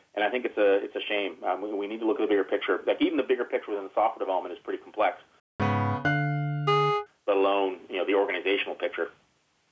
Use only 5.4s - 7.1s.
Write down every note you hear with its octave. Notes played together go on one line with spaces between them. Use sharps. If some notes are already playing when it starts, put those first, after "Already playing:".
G#2 C#3 B3
D3 F5 F#6
G#4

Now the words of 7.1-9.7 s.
let alone you know the organizational picture.